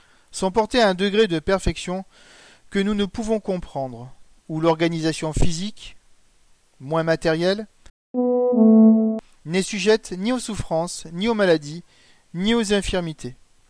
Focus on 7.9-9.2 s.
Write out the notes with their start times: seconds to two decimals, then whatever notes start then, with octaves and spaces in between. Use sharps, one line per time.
8.15 B3
8.54 A3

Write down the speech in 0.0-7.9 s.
sont portés à un degré de perfection que nous ne pouvons comprendre, où l'organisation physique, moins matérielle,